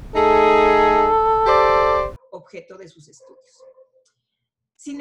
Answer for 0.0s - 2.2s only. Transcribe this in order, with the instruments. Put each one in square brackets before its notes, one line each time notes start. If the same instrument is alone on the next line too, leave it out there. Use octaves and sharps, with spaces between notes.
[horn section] A3 D#4 G#4 [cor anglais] A4
[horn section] G4 C5 D5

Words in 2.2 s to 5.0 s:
objeto de sus estudios. Sin